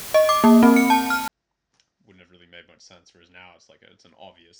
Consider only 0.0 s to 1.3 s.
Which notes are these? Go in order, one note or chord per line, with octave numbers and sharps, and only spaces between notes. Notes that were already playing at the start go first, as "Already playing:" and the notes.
D#5
D6
A#3
C4
C#7
A5
F6